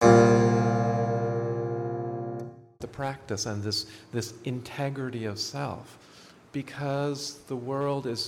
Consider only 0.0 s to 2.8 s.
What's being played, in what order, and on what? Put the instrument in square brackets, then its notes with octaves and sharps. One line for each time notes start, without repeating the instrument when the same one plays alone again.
[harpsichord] C2 A#2